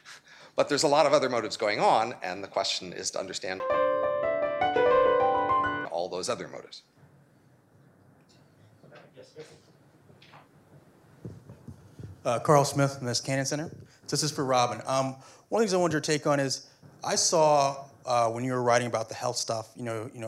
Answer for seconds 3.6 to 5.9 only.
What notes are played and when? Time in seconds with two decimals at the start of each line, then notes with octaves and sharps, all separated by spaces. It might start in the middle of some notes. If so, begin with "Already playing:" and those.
Already playing: C5
3.70 D5
3.74 C5
4.03 D5
4.23 E5
4.42 D5
4.61 F#5
4.76 B4
4.86 D5
4.91 C5
5.06 B4
5.20 G5
5.34 B5
5.49 C6
5.64 F#6